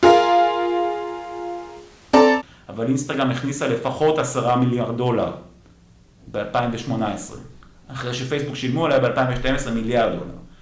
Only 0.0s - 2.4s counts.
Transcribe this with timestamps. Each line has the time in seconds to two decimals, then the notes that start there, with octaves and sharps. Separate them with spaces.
0.03 F4 G#4 A#4 F5
2.13 C4 A4 D5 A5 A#5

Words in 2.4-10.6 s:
אבל אינסטגרם הכניסה לפחות 10 מיליארד דולר ב-2018, אחרי שפייסבוק שילמו עליה ב-2012 מיליארד דולר.